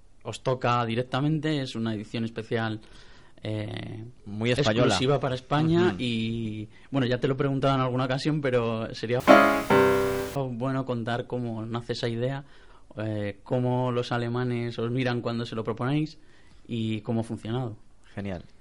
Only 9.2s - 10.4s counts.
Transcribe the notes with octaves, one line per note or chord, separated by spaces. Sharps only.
G#3 C#4 E4 D5 D#5 F5
G2 C3